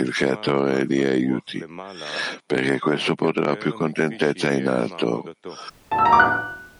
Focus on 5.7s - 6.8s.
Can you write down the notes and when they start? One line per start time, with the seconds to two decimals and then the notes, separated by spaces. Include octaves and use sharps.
5.91 A5
5.98 E6
6.05 A#5
6.12 D6
6.20 F#6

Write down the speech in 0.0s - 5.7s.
il creatore gli aiuti, perché questo porterà più contentezza in alto